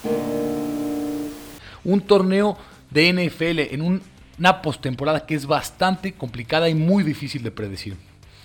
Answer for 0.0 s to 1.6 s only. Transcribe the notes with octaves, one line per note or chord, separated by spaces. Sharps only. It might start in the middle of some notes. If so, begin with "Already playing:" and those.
D2 A#2 D3 D#3